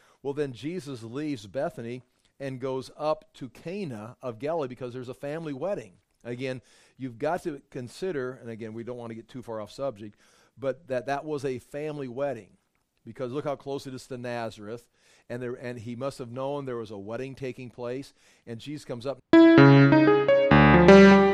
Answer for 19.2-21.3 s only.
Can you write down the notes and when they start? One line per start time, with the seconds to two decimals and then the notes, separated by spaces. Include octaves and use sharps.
19.33 E4
19.57 C#3
19.92 D#4
20.07 G#4
20.28 C#5
20.51 D2
20.74 F3
20.88 G3
21.11 G4